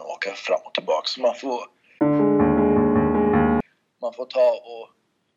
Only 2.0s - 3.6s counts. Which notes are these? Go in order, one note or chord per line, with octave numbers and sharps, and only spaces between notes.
D3
G#3
D#2
G#3
D#2
D#2
G#3
D#2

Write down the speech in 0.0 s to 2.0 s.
åka fram och tillbaka. Så man får,